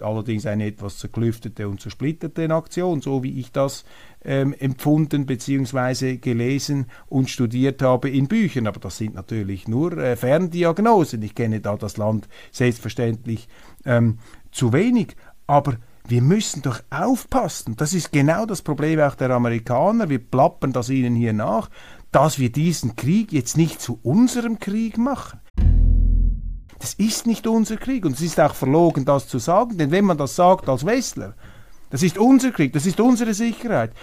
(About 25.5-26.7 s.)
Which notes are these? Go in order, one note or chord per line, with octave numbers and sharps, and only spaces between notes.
E1 D2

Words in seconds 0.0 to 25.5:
Allerdings eine etwas zerklüftete und zersplitterte Nation, so wie ich das ähm, empfunden bzw. gelesen und studiert habe in Büchern. Aber das sind natürlich nur äh, Ferndiagnosen. Ich kenne da das Land selbstverständlich ähm, zu wenig. Aber wir müssen doch aufpassen. Das ist genau das Problem auch der Amerikaner. Wir plappern das ihnen hier nach, dass wir diesen Krieg jetzt nicht zu unserem Krieg machen.